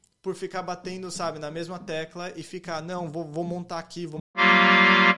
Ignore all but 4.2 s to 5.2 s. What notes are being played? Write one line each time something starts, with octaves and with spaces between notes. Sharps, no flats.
F#3 G3 A#3 F4 G4 F5